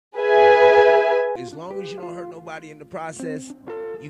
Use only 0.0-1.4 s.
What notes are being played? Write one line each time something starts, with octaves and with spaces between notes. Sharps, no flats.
G#4 B4 E5 G#5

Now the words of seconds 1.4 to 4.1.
As long as you don't hurt nobody in the process, you